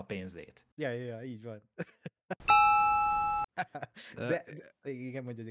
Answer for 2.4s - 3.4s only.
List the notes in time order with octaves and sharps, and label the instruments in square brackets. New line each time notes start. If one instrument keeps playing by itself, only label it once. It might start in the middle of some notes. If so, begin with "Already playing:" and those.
[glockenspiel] G#5 E6 E7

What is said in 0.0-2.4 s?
a pénzét. Ja, ja, ja így van.